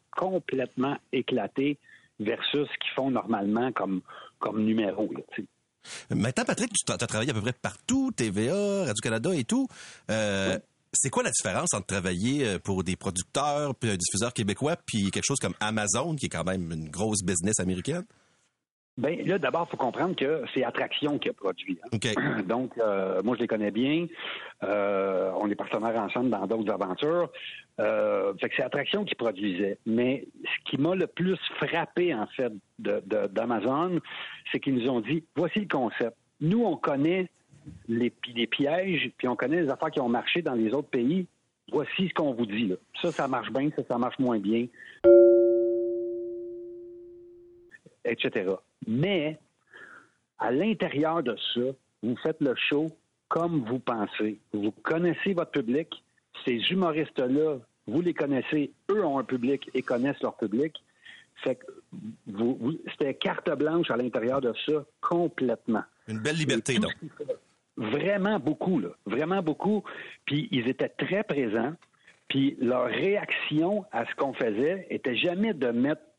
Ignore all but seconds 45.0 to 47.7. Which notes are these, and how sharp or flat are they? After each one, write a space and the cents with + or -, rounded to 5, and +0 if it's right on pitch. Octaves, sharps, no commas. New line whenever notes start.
F4 +0 C#5 +40